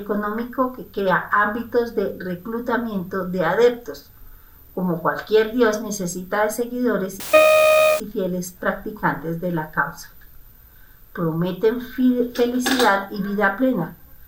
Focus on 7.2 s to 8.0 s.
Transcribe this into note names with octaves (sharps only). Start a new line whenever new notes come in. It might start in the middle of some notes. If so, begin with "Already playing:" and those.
D#5